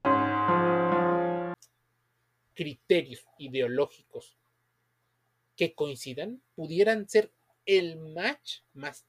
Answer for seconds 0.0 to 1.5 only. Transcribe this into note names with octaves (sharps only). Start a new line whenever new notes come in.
G#2 C#4
F3
F3